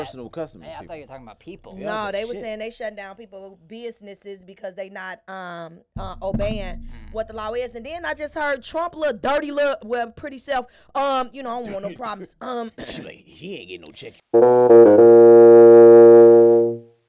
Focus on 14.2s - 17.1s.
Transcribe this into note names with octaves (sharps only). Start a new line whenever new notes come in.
A#2
B2
A#2
G#2
A#2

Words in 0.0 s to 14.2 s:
personal customers. Hey, I thought you were talking about people. Yeah. No, like, they were saying they shutting down people businesses because they not um uh, obeying what the law is. And then I just heard Trump little dirty little well pretty self um you know I don't want no problems um. She like, he ain't getting no check.